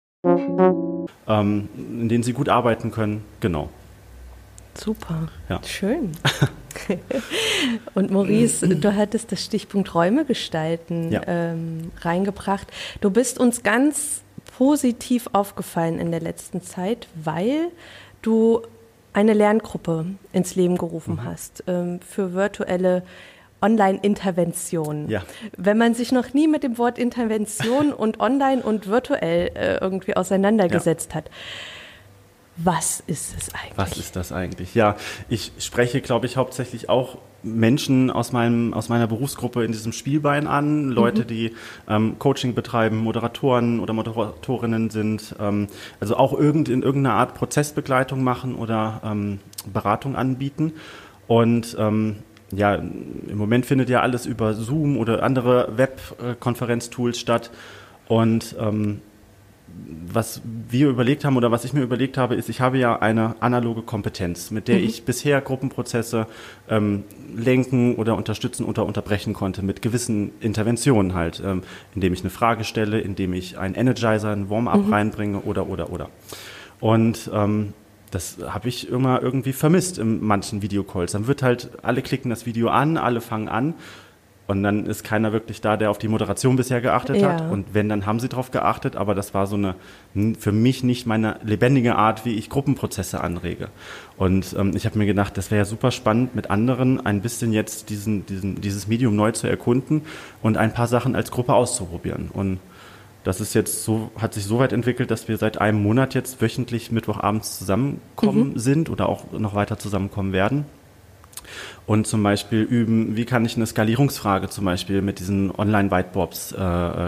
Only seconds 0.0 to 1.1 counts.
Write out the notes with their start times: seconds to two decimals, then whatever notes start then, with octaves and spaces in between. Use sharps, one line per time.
0.25 F3 C#4
0.48 F3
0.59 F#3
0.70 E4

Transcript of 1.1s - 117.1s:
ähm, in denen sie gut arbeiten können. Genau. Super, ja. schön. Und Maurice, du hattest das Stichpunkt Räume gestalten ja. ähm, reingebracht. Du bist uns ganz positiv aufgefallen in der letzten Zeit, weil du eine Lerngruppe ins Leben gerufen mhm. hast ähm, für virtuelle Online-Intervention. Ja. Wenn man sich noch nie mit dem Wort Intervention und online und virtuell äh, irgendwie auseinandergesetzt ja. hat. Was ist es eigentlich? Was ist das eigentlich? Ja, ich spreche, glaube ich, hauptsächlich auch Menschen aus, meinem, aus meiner Berufsgruppe in diesem Spielbein an, Leute, mhm. die ähm, Coaching betreiben, Moderatoren oder Moderatorinnen sind, ähm, also auch irgend, in irgendeiner Art Prozessbegleitung machen oder ähm, Beratung anbieten. Und ähm, ja, im Moment findet ja alles über Zoom oder andere Webkonferenztools statt. Und ähm, was wir überlegt haben oder was ich mir überlegt habe, ist, ich habe ja eine analoge Kompetenz, mit der mhm. ich bisher Gruppenprozesse ähm, lenken oder unterstützen oder unterbrechen konnte, mit gewissen Interventionen halt, ähm, indem ich eine Frage stelle, indem ich einen Energizer, einen Warm-up mhm. reinbringe oder, oder, oder. Und ähm, das habe ich immer irgendwie vermisst in manchen Videocalls. Dann wird halt, alle klicken das Video an, alle fangen an und dann ist keiner wirklich da, der auf die Moderation bisher geachtet ja. hat. Und wenn, dann haben sie darauf geachtet. Aber das war so eine, für mich nicht meine lebendige Art, wie ich Gruppenprozesse anrege. Und ähm, ich habe mir gedacht, das wäre ja super spannend, mit anderen ein bisschen jetzt diesen, diesen, dieses Medium neu zu erkunden und ein paar Sachen als Gruppe auszuprobieren. Und das ist jetzt so, hat sich so weit entwickelt, dass wir seit einem Monat jetzt wöchentlich Mittwochabends zusammenkommen mhm. sind oder auch noch weiter zusammenkommen werden und zum Beispiel üben, wie kann ich eine Skalierungsfrage zum Beispiel mit diesen Online-Whiteboards äh,